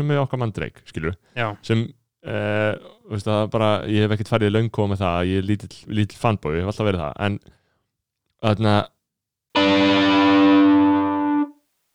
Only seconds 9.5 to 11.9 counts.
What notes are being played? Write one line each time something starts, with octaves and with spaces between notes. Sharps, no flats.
D4 B4